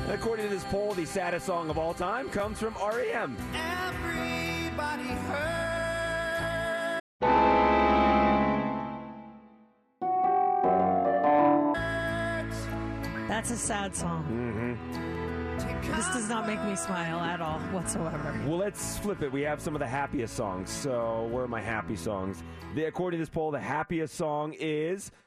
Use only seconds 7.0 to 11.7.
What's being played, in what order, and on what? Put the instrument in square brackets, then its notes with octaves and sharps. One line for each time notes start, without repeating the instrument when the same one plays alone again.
[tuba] C#2 [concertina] G#3 [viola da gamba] A3 C4 E4 [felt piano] B4 A5
[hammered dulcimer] F#4
G4
F#2
F5
D5
D3
E4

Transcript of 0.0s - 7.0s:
And according to this poll, the saddest song of all time comes from REM. Everybody hurts.